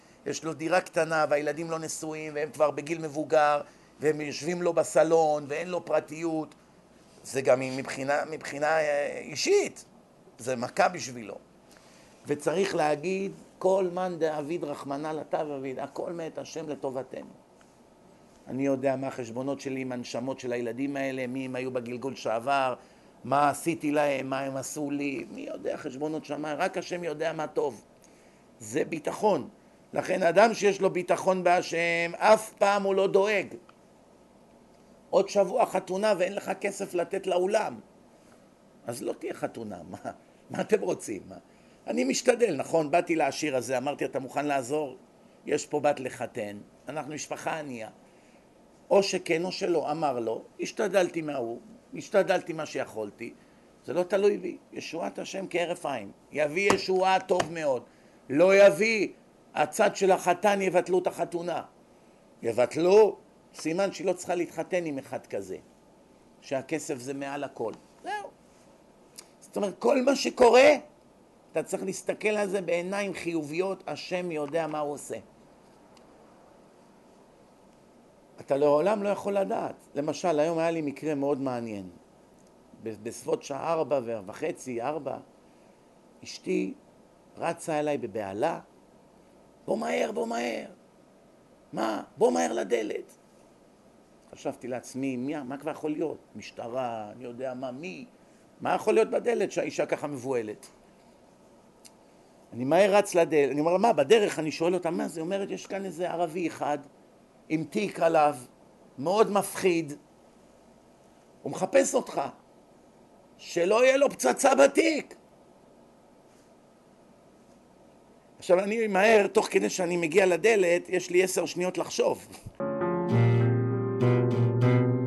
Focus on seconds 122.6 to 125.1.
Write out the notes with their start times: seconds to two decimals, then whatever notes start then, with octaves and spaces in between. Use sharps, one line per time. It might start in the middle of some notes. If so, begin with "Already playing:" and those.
Already playing: D3 F3 A3 C#4
122.81 F3
123.10 A#2 G3
123.40 C4
123.71 G3
124.01 B2 F4
124.31 A#2 G3
124.62 B2 C4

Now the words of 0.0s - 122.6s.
יש לו דירה קטנה והילדים לא נשואים והם כבר בגיל מבוגר והם יושבים לו בסלון ואין לו פרטיות. זה גם מבחינה, מבחינה אה, אישית, זה מכה בשבילו. וצריך להגיד, כל מאן דאביד רחמנא לטב אביד, הכל מאת השם לטובתנו. אני יודע מה החשבונות שלי עם הנשמות של הילדים האלה, מי הם היו בגלגול שעבר, מה עשיתי להם, מה הם עשו לי, מי יודע חשבונות שמיים, רק השם יודע מה טוב. זה ביטחון. לכן אדם שיש לו ביטחון בהשם, אף פעם הוא לא דואג. עוד שבוע חתונה ואין לך כסף לתת לאולם. אז לא תהיה חתונה, מה, מה אתם רוצים? מה? אני משתדל, נכון? באתי לעשיר הזה, אמרתי, אתה מוכן לעזור? יש פה בת לחתן, אנחנו משפחה ענייה. או שכן או שלא, אמר לו, השתדלתי מההוא, השתדלתי מה שיכולתי, זה לא תלוי בי, ישועת השם כהרף עין, יביא ישועה טוב מאוד, לא יביא, הצד של החתן יבטלו את החתונה, יבטלו, סימן שהיא לא צריכה להתחתן עם אחד כזה, שהכסף זה מעל הכל, זהו. זאת אומרת, כל מה שקורה, אתה צריך להסתכל על זה בעיניים חיוביות, השם יודע מה הוא עושה. אתה לעולם לא יכול לדעת. למשל, היום היה לי מקרה מאוד מעניין. בסביבות שעה ארבע וחצי, ארבע, אשתי רצה אליי בבהלה, בוא מהר, בוא מהר. מה? בוא מהר לדלת. חשבתי לעצמי, מי, מה כבר יכול להיות? משטרה, אני יודע מה, מי? מה יכול להיות בדלת שהאישה ככה מבוהלת? אני מהר רץ לדלת, אני אומר לה, מה, בדרך אני שואל אותה, מה זה? אומרת, יש כאן איזה ערבי אחד עם תיק עליו, מאוד מפחיד, הוא מחפש אותך, שלא יהיה לו פצצה בתיק. עכשיו אני מהר, תוך כדי שאני מגיע לדלת, יש לי עשר שניות לחשוב.